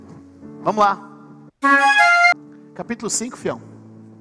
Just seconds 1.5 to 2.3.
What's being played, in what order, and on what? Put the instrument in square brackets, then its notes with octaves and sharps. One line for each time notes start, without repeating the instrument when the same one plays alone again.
[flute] C#4
G#5
F5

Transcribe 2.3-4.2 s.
Capítulo 5, fião.